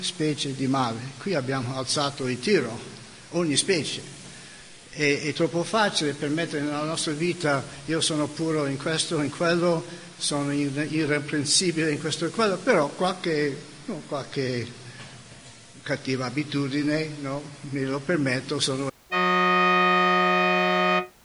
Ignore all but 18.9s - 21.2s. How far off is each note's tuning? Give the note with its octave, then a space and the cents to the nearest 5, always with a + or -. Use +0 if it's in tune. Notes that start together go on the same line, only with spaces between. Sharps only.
F#3 -30 D#5 -5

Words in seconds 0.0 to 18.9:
specie di male. Qui abbiamo alzato il tiro, ogni specie. È, è troppo facile permettere nella nostra vita, io sono puro in questo, in quello, sono irreprensibile in questo e quello, però qualche, no, qualche cattiva abitudine, no? me lo permetto, sono